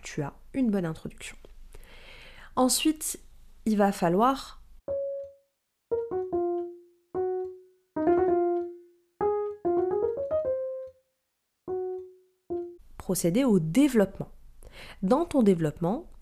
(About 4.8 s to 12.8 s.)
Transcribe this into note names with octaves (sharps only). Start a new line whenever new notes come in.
C#5
A#4
F#4
F4
F#4
D#4
F4
F#4
F4
G#4
F4
F#4
G#4
A#4
C#5
D#5
C5
F#4
F4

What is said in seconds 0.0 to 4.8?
tu as une bonne introduction. Ensuite, il va falloir